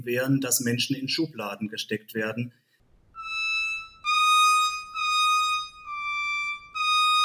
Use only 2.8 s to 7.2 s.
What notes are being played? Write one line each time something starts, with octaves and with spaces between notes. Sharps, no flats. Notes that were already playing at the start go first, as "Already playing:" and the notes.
E6
D#6
D#6
D6
D#6